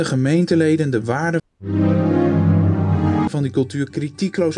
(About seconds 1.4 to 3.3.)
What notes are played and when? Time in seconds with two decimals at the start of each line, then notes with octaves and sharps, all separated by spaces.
1.59 G2 E3 G3 C4 D#4
1.90 D#3 G#3 C#4 F4
2.21 G2 E3 G#3
2.52 F#2 D#3 G3
2.83 D3 G3 A#3 D#4 G#4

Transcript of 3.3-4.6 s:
van die cultuur kritiekloos